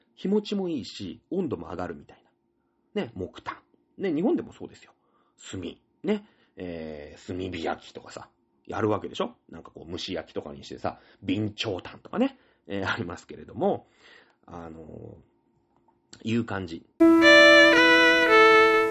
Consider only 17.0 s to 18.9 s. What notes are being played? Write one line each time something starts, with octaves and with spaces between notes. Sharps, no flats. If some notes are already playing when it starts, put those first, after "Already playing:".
Already playing: E4
D5
B4
A4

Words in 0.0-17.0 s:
日持ちもいいし、温度も上がるみたいな。ね、木炭。ね、日本でもそうですよ。炭。ね、えー、炭火焼きとかさ、やるわけでしょ？なんかこう蒸し焼きとかにしてさ、備長炭とかね、えー、ありますけれども、あのー、いう感じ。